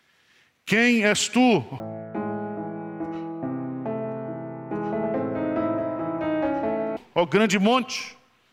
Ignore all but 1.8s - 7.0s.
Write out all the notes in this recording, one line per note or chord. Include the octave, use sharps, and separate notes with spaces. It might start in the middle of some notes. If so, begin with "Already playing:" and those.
Already playing: A2 E3
A2 G#3
E3
E3
C3
C3 A3
E3
E3 G#3
A3
A3
A2 C4
D#4
A2 E4
E4
E3 E4
D#4
E3 C#4
A3